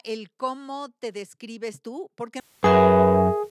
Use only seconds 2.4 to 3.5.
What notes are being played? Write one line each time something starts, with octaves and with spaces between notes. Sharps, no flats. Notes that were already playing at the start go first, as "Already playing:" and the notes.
F#2 G#4 A#4 B4 E5 G#5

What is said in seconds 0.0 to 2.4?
el cómo te describes tú, porque